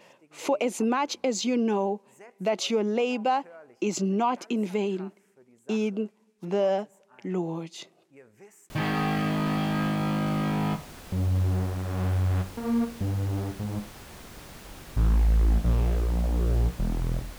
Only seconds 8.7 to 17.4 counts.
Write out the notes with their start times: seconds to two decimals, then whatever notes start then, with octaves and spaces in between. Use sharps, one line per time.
8.75 D#3 G#3
11.12 F#2
12.57 A#3
13.01 G2
13.60 G#2
14.96 A1
15.64 A#1
16.79 E1